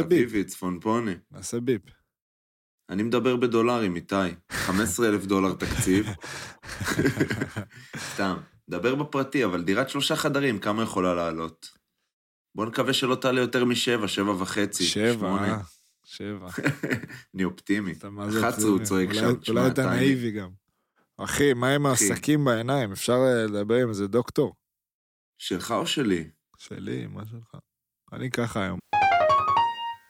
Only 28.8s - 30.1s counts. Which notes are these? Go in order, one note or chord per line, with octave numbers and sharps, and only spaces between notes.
G#5
G5
F5
D#5
C#6
D#6
C#6
A#5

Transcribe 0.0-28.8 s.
אביבי, צפונפוני. נעשה ביפ. אני מדבר בדולרים, איתי. 15 אלף דולר תקציב. סתם, דבר בפרטי, אבל דירת שלושה חדרים, כמה יכולה לעלות? בוא נקווה שלא תעלה יותר משבע, שבע וחצי, שבע, שמונה. אה? שבע. אני אופטימי. אתה מה זה 11 הוא. צועק שם, אולי אתה. נאיבי גם. אחי, מה עם. העסקים בעיניים? אפשר אה, לדבר עם איזה דוקטור? שלך או שלי? שלי, מה שלך? אני ככה היום.